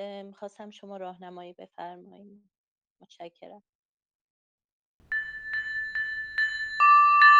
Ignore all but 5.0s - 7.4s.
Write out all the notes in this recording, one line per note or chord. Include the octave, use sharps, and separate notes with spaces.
A6
A6
A6
A6
D6
A6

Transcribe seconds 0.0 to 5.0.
می‌خواستم شما راهنمایی بفرمایید. متشکرم.